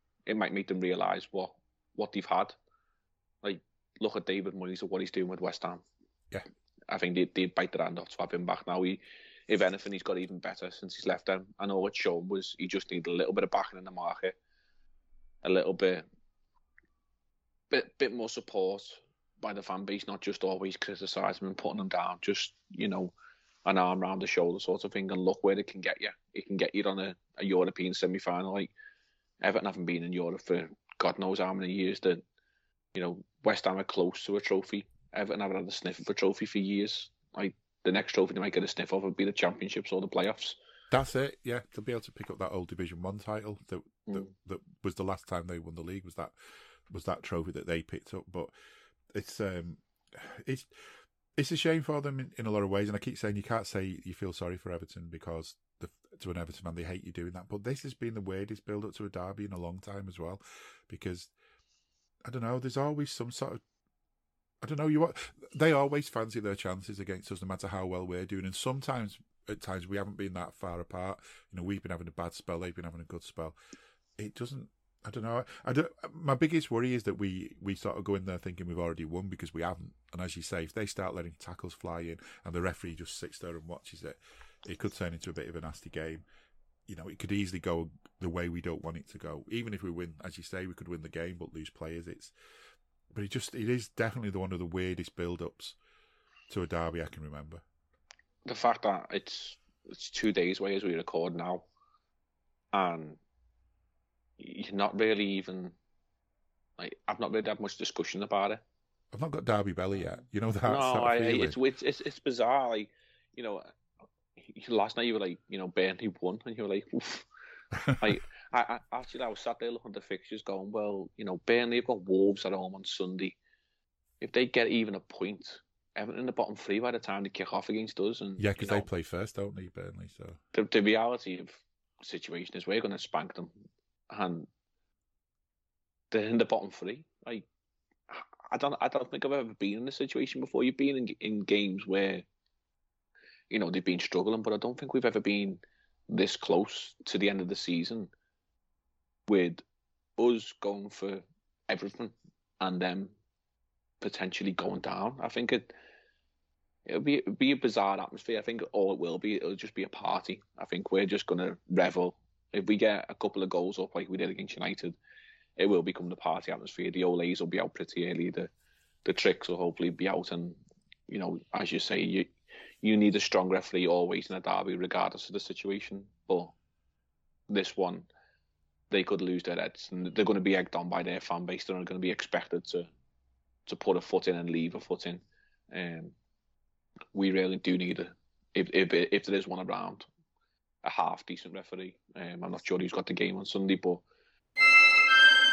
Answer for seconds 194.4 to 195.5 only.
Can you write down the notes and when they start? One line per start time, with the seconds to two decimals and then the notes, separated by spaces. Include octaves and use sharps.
194.57 E6 C7
195.10 G6